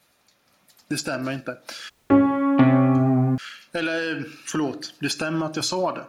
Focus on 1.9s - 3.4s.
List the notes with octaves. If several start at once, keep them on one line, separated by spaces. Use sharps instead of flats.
C#4
C3